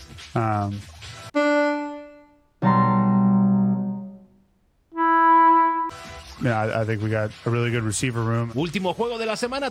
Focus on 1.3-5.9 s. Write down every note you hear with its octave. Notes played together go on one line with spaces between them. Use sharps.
D4
B1 G3 A5 A#5 C6
E4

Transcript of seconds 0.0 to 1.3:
Um,